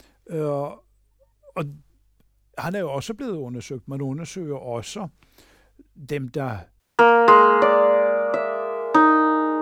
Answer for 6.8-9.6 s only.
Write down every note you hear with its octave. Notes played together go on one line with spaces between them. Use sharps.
A#3
G#3
D5
E5
D#4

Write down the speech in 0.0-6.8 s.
øh, og han er jo også blevet undersøgt. Man undersøger også dem, der